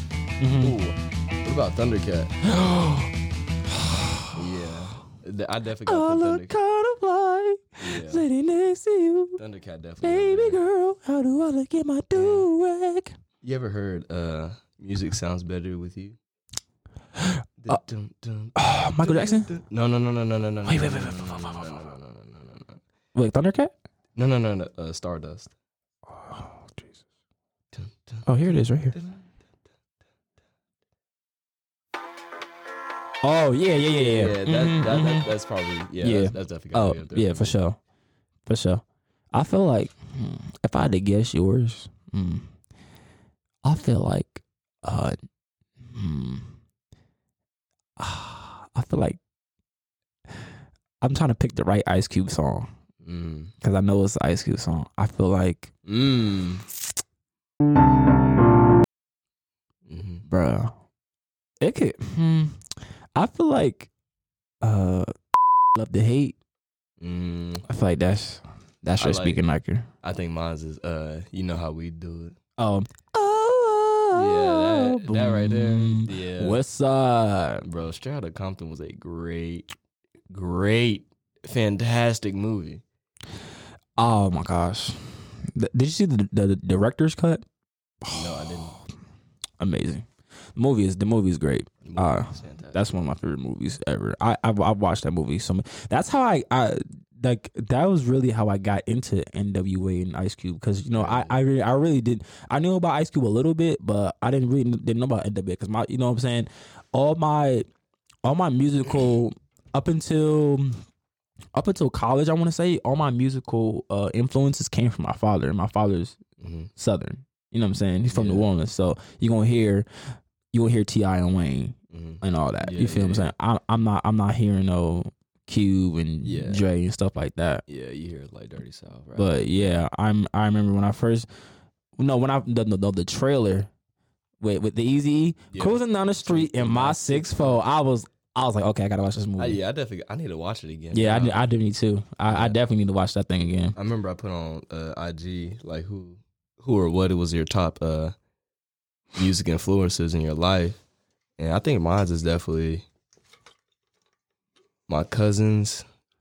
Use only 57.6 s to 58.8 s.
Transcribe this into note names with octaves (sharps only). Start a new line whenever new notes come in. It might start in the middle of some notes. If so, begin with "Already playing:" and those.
Already playing: D3
C2 A5
C2
A#2
F3